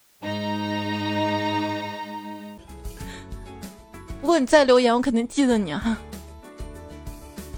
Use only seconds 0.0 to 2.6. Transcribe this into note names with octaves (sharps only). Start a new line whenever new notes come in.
G#2 D#4 A#5